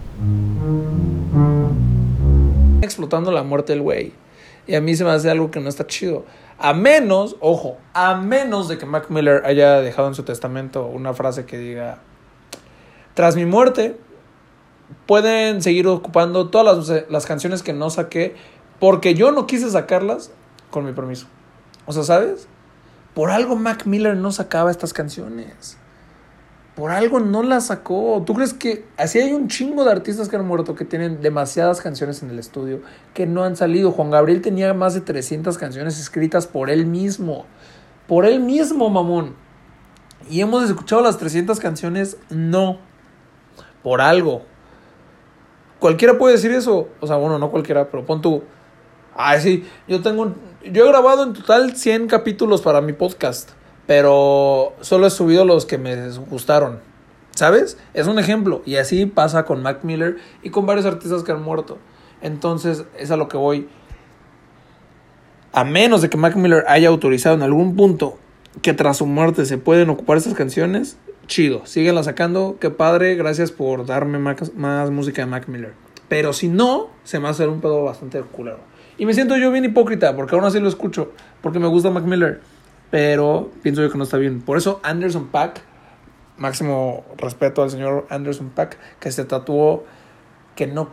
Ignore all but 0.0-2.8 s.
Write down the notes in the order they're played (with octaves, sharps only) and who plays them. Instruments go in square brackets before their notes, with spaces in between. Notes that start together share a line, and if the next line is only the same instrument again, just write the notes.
[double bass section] G#2
D#3
F2
D3
B1
C#2
C#2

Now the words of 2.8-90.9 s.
explotando la muerte del güey. Y a mí se me hace algo que no está chido. A menos, ojo, a menos de que Mac Miller haya dejado en su testamento una frase que diga, tras mi muerte, pueden seguir ocupando todas las, las canciones que no saqué porque yo no quise sacarlas con mi permiso. O sea, ¿sabes? Por algo Mac Miller no sacaba estas canciones. Por algo no las sacó. ¿Tú crees que así hay un chingo de artistas que han muerto que tienen demasiadas canciones en el estudio que no han salido? Juan Gabriel tenía más de 300 canciones escritas por él mismo. Por él mismo, mamón. Y hemos escuchado las 300 canciones, no. Por algo. Cualquiera puede decir eso. O sea, bueno, no cualquiera, pero pon tú. Ay, sí, yo tengo Yo he grabado en total 100 capítulos para mi podcast. Pero solo he subido los que me gustaron. ¿Sabes? Es un ejemplo. Y así pasa con Mac Miller y con varios artistas que han muerto. Entonces, es a lo que voy. A menos de que Mac Miller haya autorizado en algún punto que tras su muerte se pueden ocupar estas canciones, chido. Síguenla sacando. Qué padre. Gracias por darme más, más música de Mac Miller. Pero si no, se me va a hacer un pedo bastante culero. Y me siento yo bien hipócrita porque aún así lo escucho. Porque me gusta Mac Miller. Pero pienso yo que no está bien. Por eso Anderson Pack, máximo respeto al señor Anderson Pack, que se tatuó que no